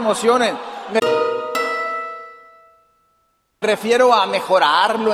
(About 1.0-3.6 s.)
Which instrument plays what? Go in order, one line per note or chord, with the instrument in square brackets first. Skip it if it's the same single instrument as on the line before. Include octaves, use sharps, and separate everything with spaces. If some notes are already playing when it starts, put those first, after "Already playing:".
[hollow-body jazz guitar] A#4 B4 [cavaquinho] D#5
[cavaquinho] E5